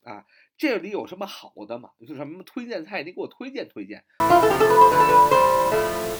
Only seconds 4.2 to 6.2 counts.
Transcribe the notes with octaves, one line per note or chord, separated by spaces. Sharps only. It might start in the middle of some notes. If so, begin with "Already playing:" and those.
Already playing: A2 E3 A3
F4
A4
C3 F3 A3 G4
A4
B4
C5
D3 F3 A3 B4
A4
B4
A2 E3 G3 C5
A2 F3 A3